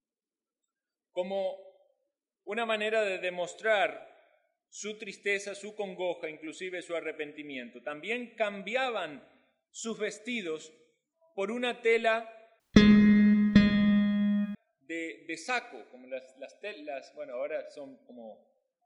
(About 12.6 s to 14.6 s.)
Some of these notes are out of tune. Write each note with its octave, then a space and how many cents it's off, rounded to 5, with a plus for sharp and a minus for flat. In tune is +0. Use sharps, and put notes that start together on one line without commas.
G#3 +5
G#3 -20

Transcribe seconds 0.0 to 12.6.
como una manera de demostrar su tristeza, su congoja, inclusive su arrepentimiento. También cambiaban sus vestidos por una tela